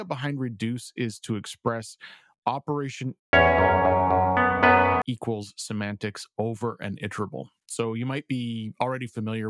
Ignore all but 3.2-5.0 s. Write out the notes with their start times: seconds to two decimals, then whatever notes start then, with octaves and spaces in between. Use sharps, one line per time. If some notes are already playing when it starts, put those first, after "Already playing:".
3.33 E2 C#4 C#5
3.58 F#2
3.85 F#2
4.11 F#2
4.37 B3
4.63 F#2 B3 B4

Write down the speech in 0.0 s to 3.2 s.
behind reduce is to express operation